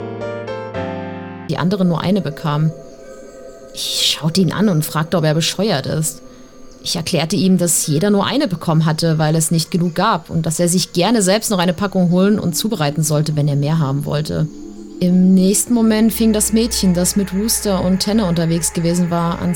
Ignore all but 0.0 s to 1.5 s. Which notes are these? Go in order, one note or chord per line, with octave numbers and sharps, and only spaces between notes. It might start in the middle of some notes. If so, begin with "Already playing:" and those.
Already playing: A2 G3 A#3
A#4 D5
A4 C5
G2 F3 C4 C5 E5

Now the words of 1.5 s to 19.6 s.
die anderen nur eine bekamen. Ich schaute ihn an und fragte, ob er bescheuert ist. Ich erklärte ihm, dass jeder nur eine bekommen hatte, weil es nicht genug gab und dass er sich gerne selbst noch eine Packung holen und zubereiten sollte, wenn er mehr haben wollte. Im nächsten Moment fing das Mädchen, das mit Wooster und Tenne unterwegs gewesen war, an